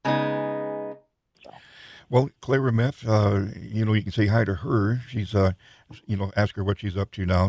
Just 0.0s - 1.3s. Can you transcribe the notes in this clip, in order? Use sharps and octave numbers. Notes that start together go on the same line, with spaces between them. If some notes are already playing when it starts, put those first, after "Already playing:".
C#3 G#3 B3 D#4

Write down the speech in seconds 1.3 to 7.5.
So. Well, Clara Myth, uh, you know, you can say hi to her. She's, uh, you know, ask her what she's up to now.